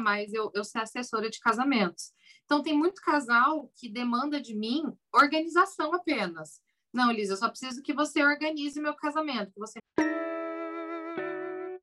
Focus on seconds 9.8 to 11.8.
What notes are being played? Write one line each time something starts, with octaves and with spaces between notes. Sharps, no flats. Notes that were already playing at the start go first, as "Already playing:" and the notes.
D#4 E4 G#4 D5 E5 A#6
F#4 D5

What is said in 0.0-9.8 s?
mais eu, eu ser assessora de casamentos. Então, tem muito casal que demanda de mim organização apenas. Não, Elisa, eu só preciso que você organize meu casamento, que você